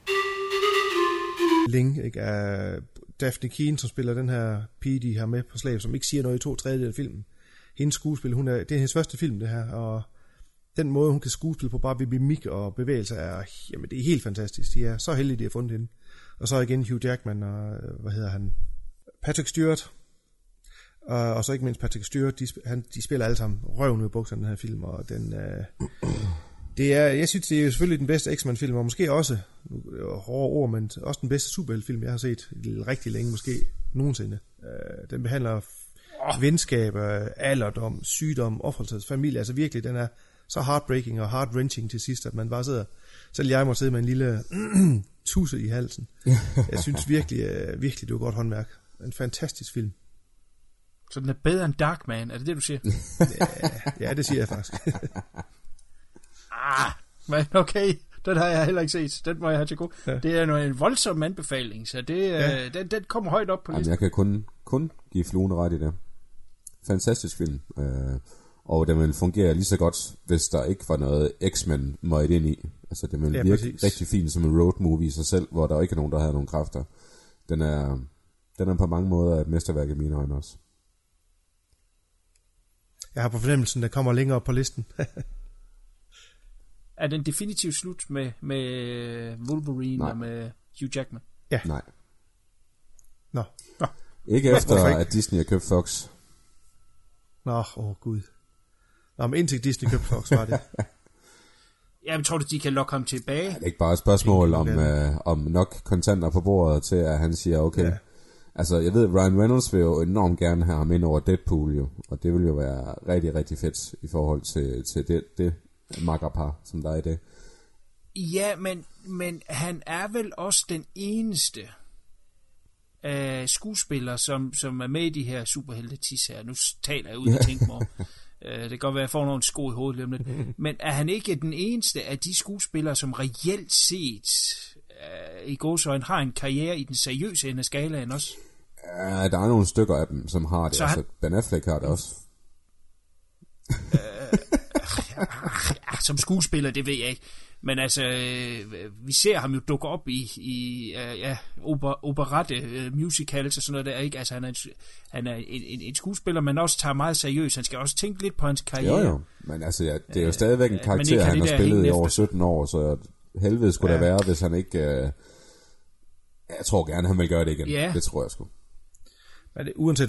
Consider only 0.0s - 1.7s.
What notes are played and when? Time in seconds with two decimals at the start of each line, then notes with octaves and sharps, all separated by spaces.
0.08 G4
0.51 G4
0.61 G#4
0.73 G4
0.90 F#4
0.94 F4
1.38 F4
1.47 E4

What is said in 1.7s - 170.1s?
længe, ikke? Af Daphne Keen, som spiller den her pige, de har med på slag, som ikke siger noget i to tredjedel af filmen. Hendes skuespil, hun er, det er hendes første film, det her, og den måde, hun kan skuespille på bare ved mimik og bevægelser, er, jamen, det er helt fantastisk. De er så heldige, de har fundet hende. Og så igen Hugh Jackman og, øh, hvad hedder han, Patrick Stewart, og, og så ikke mindst Patrick Stewart, de, han, de spiller alle sammen røven ud bukserne, den her film, og den, øh, det er, jeg synes, det er selvfølgelig den bedste X-Men-film, og måske også, hårde ord, men også den bedste superheltfilm, jeg har set rigtig længe, måske nogensinde. Øh, den behandler oh. venskab, øh, alderdom, sygdom, offrelses, familie, altså virkelig, den er så heartbreaking og heart-wrenching til sidst, at man bare sidder, selv jeg må sidde med en lille tusse i halsen. Jeg synes virkelig, øh, virkelig, det var godt håndværk. En fantastisk film. Så den er bedre end Darkman, er det det, du siger? Ja, det siger jeg faktisk. ah, men okay, den har jeg heller ikke set. Den må jeg have til god. Ja. Det er jo en voldsom anbefaling, så det, ja. øh, den, den kommer højt op på Jamen, listen. jeg kan kun, kun give fluen ret i det. Fantastisk film. Øh, og den vil fungere lige så godt, hvis der ikke var noget X-Men møjt ind i. Altså, det vil ja, virke præcis. rigtig fint som en road movie i sig selv, hvor der ikke er nogen, der havde nogen kræfter. Den er, den er på mange måder et mesterværk i mine øjne også. Jeg har på fornemmelsen, der kommer længere op på listen. Er den definitivt slut med, med Wolverine Nej. og med Hugh Jackman? Nej. Nå, Ikke Nå, efter, hvorfor ikke? at Disney har købt Fox. nå, åh oh, gud. Nå, men indtil Disney købte Fox, var det. Jamen, tror du, de kan lokke ham tilbage? Det er ikke bare et spørgsmål om, øh, om nok kontanter på bordet til, at han siger, okay, Ja. Altså jeg ved, Ryan Reynolds vil jo enormt gerne have ham ind over Deadpool jo, og det vil jo være rigtig, rigtig fedt i forhold til, til det, det makkerpar, som der er i det. Ja, men, men han er vel også den eneste øh, skuespiller, som, som er med i de her superhelte her. Nu taler jeg ud og tænker mig. Øh, det kan godt være, at jeg får nogle sko i hovedet lidt. Men er han ikke den eneste af de skuespillere, som reelt set øh, i gåsøjne har en karriere i den seriøse ende af skalaen også? Ja, der er nogle stykker af dem, som har det. Så Så han- altså, Ben Affleck har det også. Ja, som skuespiller, det ved jeg ikke. Men altså, øh, vi ser ham jo dukke op i, i øh, ja, oper, operette øh, musicals og sådan noget der, ikke? Altså, han er, en, han er en, en, en skuespiller, man også tager meget seriøst. Han skal også tænke lidt på hans karriere. Jo, jo. Men altså, ja, det er jo stadigvæk en Øh, men ikke karakter, han har spillet i over efter sig. 17 år, så helvede skulle ja. Det være, hvis han ikke... Øh, jeg tror gerne, han vil gøre det igen. Ja. Det tror jeg sgu. Er det, uanset